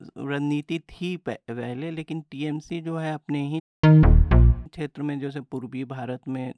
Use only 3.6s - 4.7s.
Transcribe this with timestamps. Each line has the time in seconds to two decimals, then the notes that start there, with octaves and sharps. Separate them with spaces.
3.83 D#3
4.03 D#1
4.31 A#1